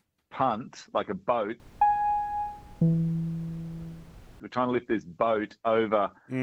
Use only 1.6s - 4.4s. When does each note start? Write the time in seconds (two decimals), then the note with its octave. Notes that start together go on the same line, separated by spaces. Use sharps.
1.81 G#5
2.81 E3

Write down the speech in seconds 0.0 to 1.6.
punt like a boat.